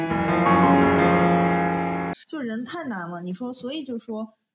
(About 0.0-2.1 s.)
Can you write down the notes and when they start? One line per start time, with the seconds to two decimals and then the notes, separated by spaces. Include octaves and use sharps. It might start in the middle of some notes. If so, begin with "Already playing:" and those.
Already playing: E3
0.10 F#1
0.28 F3
0.46 F#2 C#6
0.63 C#3 C6
0.81 F#1
0.98 F3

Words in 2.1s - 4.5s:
就人太难了。你说，所以就说